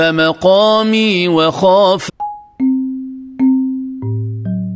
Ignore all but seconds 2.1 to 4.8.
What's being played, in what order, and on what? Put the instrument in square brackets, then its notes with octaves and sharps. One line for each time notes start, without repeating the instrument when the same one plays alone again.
[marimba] G#5
C4
C4
A2
F#3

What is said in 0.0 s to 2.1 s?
مقامي وخاف